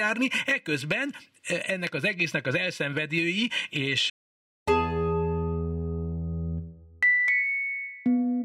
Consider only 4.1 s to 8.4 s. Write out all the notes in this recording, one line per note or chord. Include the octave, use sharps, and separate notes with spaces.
E2 G#4 A5
B6
C#7
B3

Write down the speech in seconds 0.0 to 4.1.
járni, eközben ennek az egésznek az elszenvedői, és